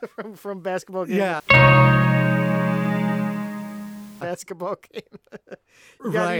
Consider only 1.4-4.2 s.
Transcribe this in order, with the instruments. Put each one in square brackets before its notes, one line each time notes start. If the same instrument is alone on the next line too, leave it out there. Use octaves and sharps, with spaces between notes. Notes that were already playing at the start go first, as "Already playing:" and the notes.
[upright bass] C3 F3 [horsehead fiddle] G#3 [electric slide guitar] D#4 C#5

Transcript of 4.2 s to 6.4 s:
to basketball game. you gotta Right.